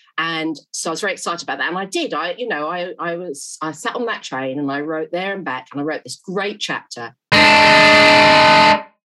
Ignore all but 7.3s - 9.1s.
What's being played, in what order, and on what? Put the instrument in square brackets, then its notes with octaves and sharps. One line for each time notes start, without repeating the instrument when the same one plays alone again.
[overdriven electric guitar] G#3 D4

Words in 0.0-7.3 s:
And so I was very excited about that. And I did. I, you know, I I was I sat on that train and I wrote there and back and I wrote this great chapter.